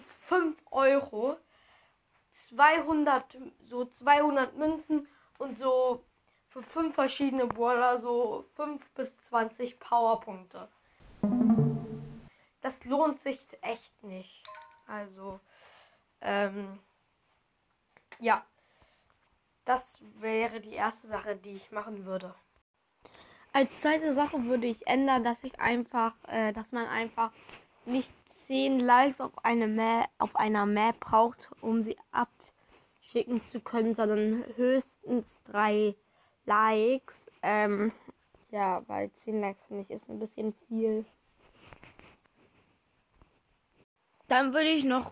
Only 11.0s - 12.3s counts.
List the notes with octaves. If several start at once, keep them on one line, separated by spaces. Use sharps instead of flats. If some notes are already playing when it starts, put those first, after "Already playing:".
G#3
B3
A3
A#3
D3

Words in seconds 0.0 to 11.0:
5 Euro 200, so 200 Münzen und so für fünf verschiedene Brawler so 5 bis 20 Powerpunkte.